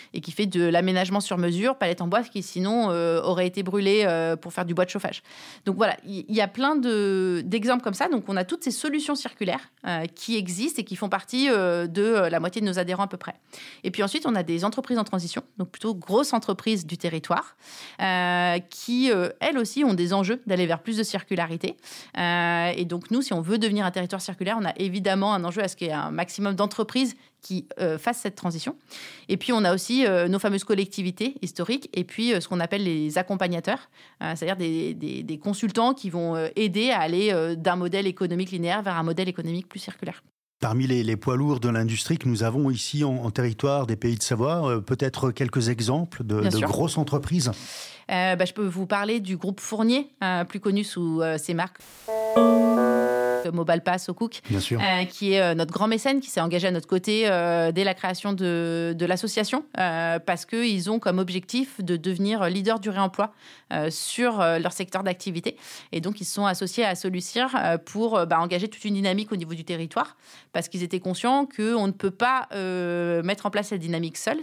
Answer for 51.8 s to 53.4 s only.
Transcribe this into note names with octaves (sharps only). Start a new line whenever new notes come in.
A3
A#3 C#5 D6
B2